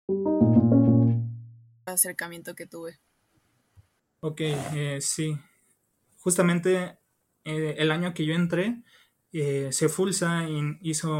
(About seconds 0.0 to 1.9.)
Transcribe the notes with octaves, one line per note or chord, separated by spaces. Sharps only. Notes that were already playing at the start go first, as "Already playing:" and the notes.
G3
D#4
A#2
A#2
C#4
A#2